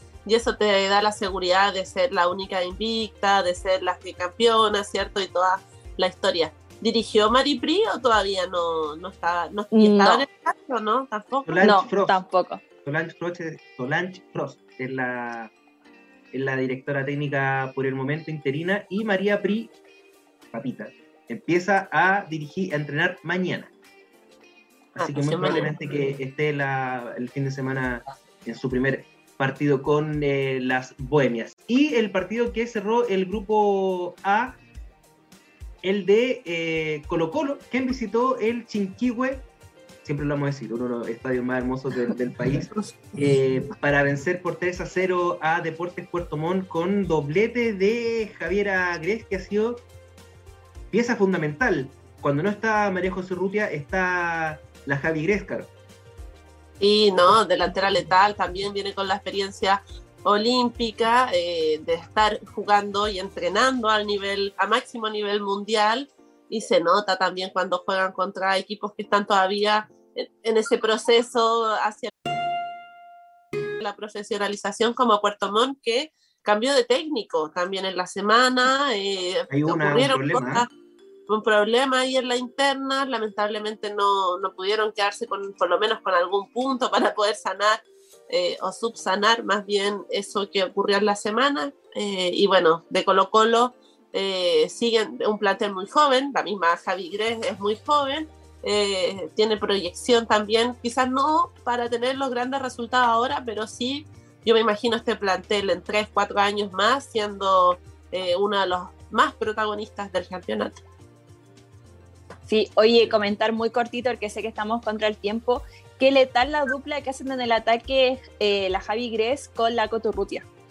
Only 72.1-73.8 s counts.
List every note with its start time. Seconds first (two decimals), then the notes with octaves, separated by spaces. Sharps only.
72.25 F5
73.53 G#4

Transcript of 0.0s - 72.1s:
y eso te da la seguridad de ser la única invicta, de ser la que campeona, ¿cierto? Y toda la historia. ¿Dirigió Pri o todavía no, no estaba, no, estaba en el caso, no? Tampoco. no, tampoco. Solange Frost, Solange Frost es la, es la directora técnica por el momento interina y María Pri, papita, empieza a dirigir, a entrenar mañana. Así ah, que muy probablemente que esté la, el fin de semana en su primer partido con eh, las Bohemias. Y el partido que cerró el grupo A el de eh, Colo Colo, quien visitó el Chinquihue, siempre lo vamos a decir, uno de los estadios más hermosos del, país, eh, para vencer por 3 a 0 a Deportes Puerto Montt con doblete de Javier Agres, que ha sido pieza fundamental. Cuando no está María José Rutia, está la Javi Grescar. Y no, delantera letal, también viene con la experiencia olímpica, eh, de estar jugando y entrenando al nivel, a máximo nivel mundial, y se nota también cuando juegan contra equipos que están todavía en, ese proceso hacia